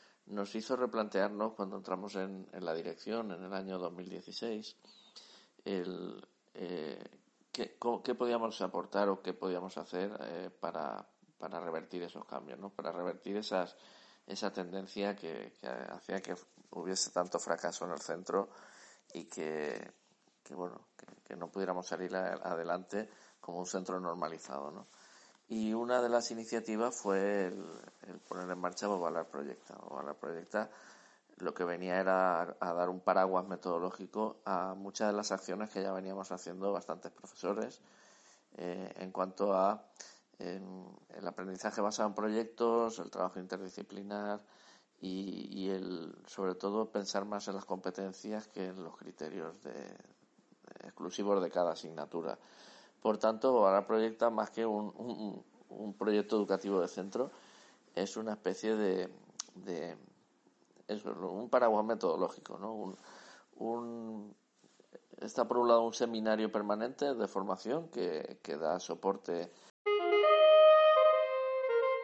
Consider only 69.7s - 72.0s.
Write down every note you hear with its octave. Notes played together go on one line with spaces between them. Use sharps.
G#4
F4
G#4
D#5
C5
D#5
C5
C5
A#4
C5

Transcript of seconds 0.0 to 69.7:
nos hizo replantearnos cuando entramos en, en la dirección en el año 2016 el, eh, qué, qué, podíamos aportar o qué podíamos hacer eh, para, para revertir esos cambios, ¿no? para revertir esas esa tendencia que, hacía que hubiese tanto fracaso en el centro y que, bueno, que, no pudiéramos salir adelante como un centro normalizado, ¿no? Y una de las iniciativas fue el, poner en marcha Bobalar Proyecta. Bobalar Proyecta lo que venía era a, dar un paraguas metodológico a muchas de las acciones que ya veníamos haciendo bastantes profesores eh, en cuanto a el aprendizaje basado en proyectos, el trabajo interdisciplinar y, el, sobre todo pensar más en las competencias que en los criterios de, exclusivos de cada asignatura. Por tanto, ahora proyecta más que un, un, proyecto educativo de centro, es una especie de, de un paraguas metodológico, ¿no? Un, un, está por un lado un seminario permanente de formación que, que da soporte